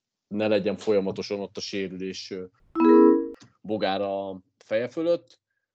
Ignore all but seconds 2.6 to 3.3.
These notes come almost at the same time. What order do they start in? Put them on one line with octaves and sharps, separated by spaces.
E4 B3 G#4 A#4 C#4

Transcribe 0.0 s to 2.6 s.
ne legyen folyamatosan ott a sérülés